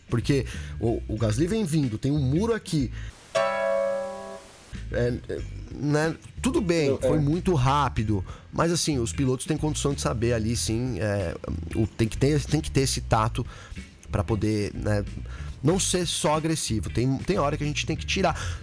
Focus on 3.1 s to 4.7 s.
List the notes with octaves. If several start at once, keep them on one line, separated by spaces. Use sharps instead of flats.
G3 C#5 E5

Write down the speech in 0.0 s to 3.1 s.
Porque o, o Gasly vem vindo, tem um muro aqui.